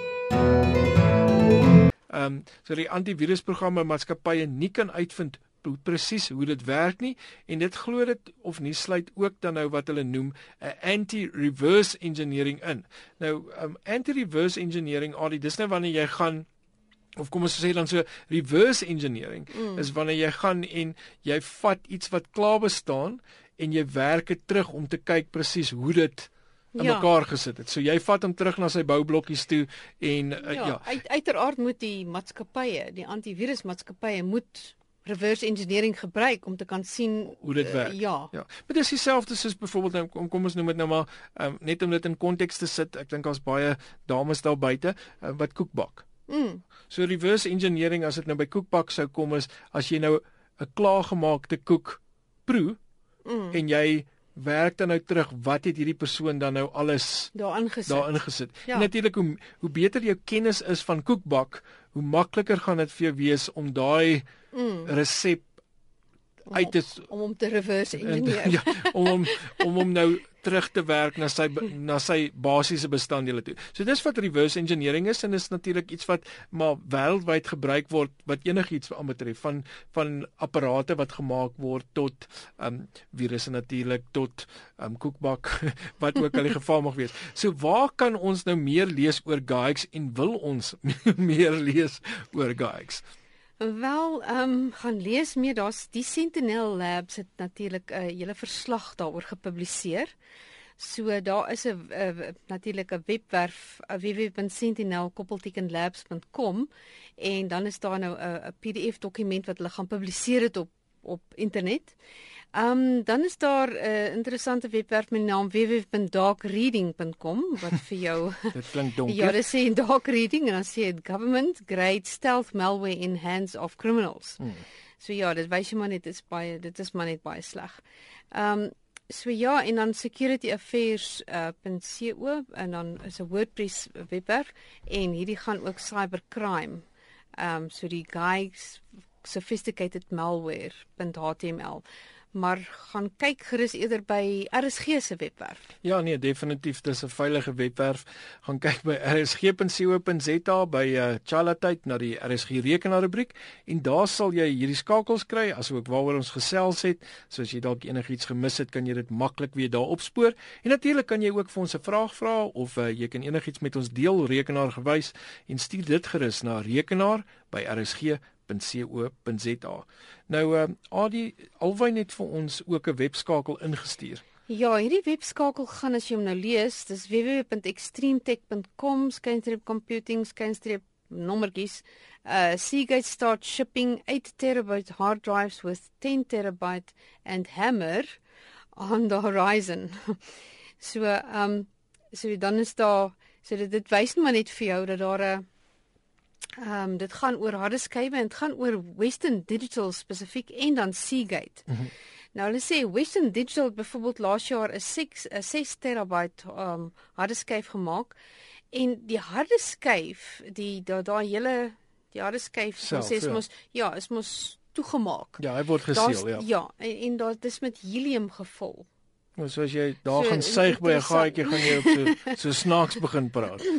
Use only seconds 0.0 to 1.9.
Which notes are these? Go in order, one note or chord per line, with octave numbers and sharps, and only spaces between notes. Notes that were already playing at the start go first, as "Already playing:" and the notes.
Already playing: B4
E2 B2 B3
B4
C5
B4
A2 E3 A3
G4
A4
B4
F2 C3 E3 A3 C5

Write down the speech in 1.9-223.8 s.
ehm um, so die antivirusprogramme maatskappye nie kan uitvind presies hoe dit werk nie en dit glo dit of nie sluit ook dan nou wat hulle noem 'n anti-reverse engineering in. Nou um, anti-reverse engineering, al dis nou wanneer jy gaan of kom ons sê dan so reverse engineering mm. is wanneer jy gaan en jy vat iets wat klaar bestaan en jy werk dit terug om te kyk presies hoe dit in ja. mekaar gesit het. So jy vat hom terug na sy boublokkies toe en uh, ja, ja. Uit, uiteraard moet die maatskappye, die antivirusmaatskappye moet reverse engineering gebruik om te kan sien hoe dit werk. Uh, ja. Ja. Maar dis dieselfde soos byvoorbeeld nou kom, kom ons noem dit nou maar um, net om dit in konteks te sit. Ek dink daar's baie dames daar buite uh, wat koek bak Mm. So reverse engineering as dit nou by koekbak sou kom is as jy nou 'n klaargemaakte koek proe Mm. en jy werk dan nou terug wat het hierdie persoon dan nou alles Daar ingesit. daar ingesit. Ja. Natuurlik hoe hoe beter jou kennis is van koekbak, hoe makliker gaan dit vir jou wees om daai Mm. resep uit te s- om hom te reverse en- engineer. ja, om hom om hom nou terug te werk na sy na sy basiese bestanddele toe. So dis wat reverse engineering is en dis natuurlik iets wat maar wêreldwyd gebruik word wat enigiets aanbetref van van apparate wat gemaak word tot um virusse natuurlik tot um koekbak wat ook al die geval mag wees. So waar kan ons nou meer lees oor GAIX en wil ons meer lees oor GAIX? Wel, ehm um, gaan lees meer. Daar's die Sentinel Labs het natuurlik 'n uh, hele verslag daaroor gepubliseer. So daar is 'n uh, natuurlik 'n webwerf uh, www.sentinel-labs.com en dan is daar nou 'n uh, PDF dokument wat hulle gaan publiseer het op op internet. Ehm um, dan is daar 'n uh, interessante webwerf met die naam www.darkreading.com wat vir jou Dit klink donker. Ja, dit sê in dark reading en dan sê dit government grade stealth malware in hands of criminals. Hmm. So ja, dit wys jy maar net dit is baie dit is maar net baie sleg. Ehm um, so ja, en dan securityaffairs.co uh, en dan is 'n WordPress webwerf en hierdie gaan ook cybercrime. Ehm um, so die guys sophisticated malware.html maar gaan kyk gerus eerder by RSG se webwerf. Ja nee, definitief dis 'n veilige webwerf. Gaan kyk by rsg.co.za by uh, Chalatyd na die RSG rekenaar rubriek en daar sal jy hierdie skakels kry asook waaroor ons gesels het. So as jy dalk enigiets gemis het, kan jy dit maklik weer daar opspoor. En natuurlik kan jy ook vir ons 'n vraag vra of uh, jy kan enigiets met ons deel rekenaar gewys en stuur dit gerus na rekenaar by rsg .co.za. Nou uh, Adie alwyn het vir ons ook 'n webskakel ingestuur. Ja, hierdie webskakel gaan as jy hom nou lees, dis www.extremetech.com skynstreep computing skynstreep nommertjies. Uh Seagate start shipping 8 terabyte hard drives with 10 terabyte and hammer on the horizon. so um so dan is daar so dit, wys maar net vir jou dat daar 'n Ehm um, dit gaan oor harde skywe en dit gaan oor Western Digital spesifiek en dan Seagate. Mm -hmm. Nou hulle sê Western Digital het byvoorbeeld laas jaar 'n 6 'n 6 terabyte ehm um, harde skyf gemaak en die harde skyf, die daai daai hele die harde skyf, ons sê is ja. mos ja, is mos toegemaak. Ja, hy word geseël, ja. Ja, en, en daar dis met helium gevul. Nou soos jy daar So, gaan suig by 'n gaatjie gaan jy op so so snaaks begin praat.